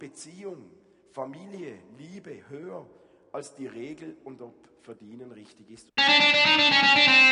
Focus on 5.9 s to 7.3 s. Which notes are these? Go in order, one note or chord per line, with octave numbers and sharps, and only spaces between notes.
C#4
D4
D4
D4
D#4
D4
C#4
C#4
D4
C4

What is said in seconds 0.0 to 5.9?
Beziehung, Familie, Liebe höher als die Regel und ob Verdienen richtig ist